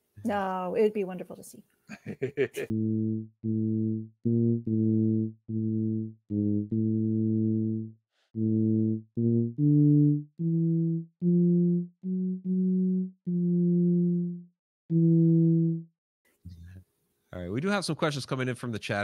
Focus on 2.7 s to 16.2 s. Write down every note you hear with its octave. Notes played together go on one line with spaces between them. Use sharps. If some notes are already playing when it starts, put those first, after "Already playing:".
Already playing: A2
A2
A#2
A2
A2
G#2
A2
A2
A#2
D3
E3
F3
F#3
F#3
F3
E3